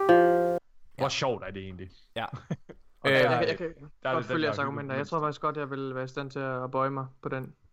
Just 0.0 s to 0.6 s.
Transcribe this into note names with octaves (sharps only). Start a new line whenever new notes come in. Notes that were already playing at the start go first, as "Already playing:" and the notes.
Already playing: G4
F3